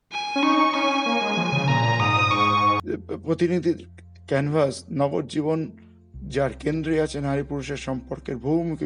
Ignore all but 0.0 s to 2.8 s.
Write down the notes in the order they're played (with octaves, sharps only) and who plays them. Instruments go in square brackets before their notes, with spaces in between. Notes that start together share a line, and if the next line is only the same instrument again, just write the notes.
[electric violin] G#5
[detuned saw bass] C#4
[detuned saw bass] D#4 [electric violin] C#6
[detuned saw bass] C#4 [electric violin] G#5
[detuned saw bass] A#3 [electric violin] G#5
[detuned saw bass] G#3
F3
C#3
[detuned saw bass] A#2 [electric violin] A#5
[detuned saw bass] G#2 [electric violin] D#6
[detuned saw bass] G#2 [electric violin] C#6